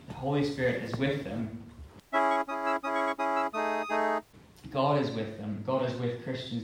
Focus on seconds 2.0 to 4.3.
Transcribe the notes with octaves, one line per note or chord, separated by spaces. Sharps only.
C#4 E4 G#4 E5
C#6
C#4 E4 G#4 D#6
E6
C#4 E4 G#4 D#6
C#6
C#6
C#4 E4 G#4 D#6
E6
A3 D#4 G#4 D#6
A3 D#4 G#4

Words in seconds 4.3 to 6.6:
God is with them. God is with Christians.